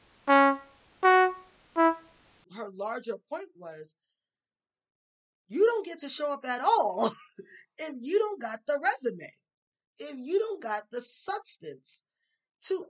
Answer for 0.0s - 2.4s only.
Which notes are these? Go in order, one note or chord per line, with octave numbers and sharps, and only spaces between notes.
C#4
F#4
E4